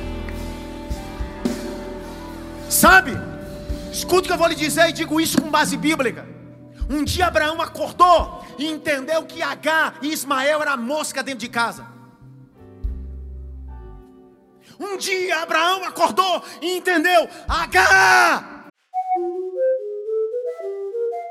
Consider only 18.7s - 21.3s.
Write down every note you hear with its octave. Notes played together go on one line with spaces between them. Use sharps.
F#5
F4
F#4
C5
G#4
A4
B4
E5
G4
A#4
F5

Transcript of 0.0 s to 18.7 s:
Sabe? Escuta o que eu vou lhe dizer e digo isso com base bíblica. Um dia Abraão acordou e entendeu que H e Ismael era mosca dentro de casa. Um dia Abraão acordou e entendeu: H,